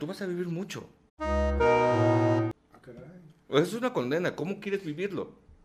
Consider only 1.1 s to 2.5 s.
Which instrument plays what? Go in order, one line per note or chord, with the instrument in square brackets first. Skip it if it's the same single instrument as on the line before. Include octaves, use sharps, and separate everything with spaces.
[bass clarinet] C#2 [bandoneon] D#4
[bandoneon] B2 D#4 [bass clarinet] A#4
[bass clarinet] A2